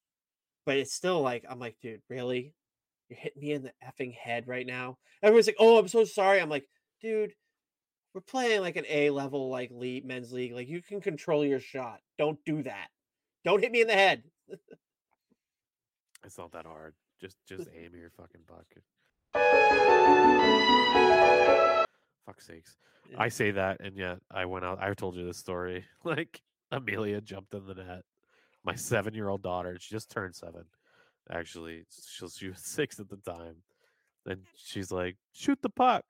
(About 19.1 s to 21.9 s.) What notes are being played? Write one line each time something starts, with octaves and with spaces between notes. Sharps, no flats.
B4 D5 G#5
A4 C#5
G#4 B4
F#4 A4 A5
D4 F#4
B3 D4
A3 C#4 B5
B3
F#4 A4 G#5
E5
B4 D5
A4 C#5 E5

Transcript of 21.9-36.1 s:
Fuck sakes. Yeah. I say that and yet I went out I told you this story. Like Amelia jumped in the net. My seven year old daughter, she just turned seven. Actually, she, she was six at the time. And she's like, shoot the puck.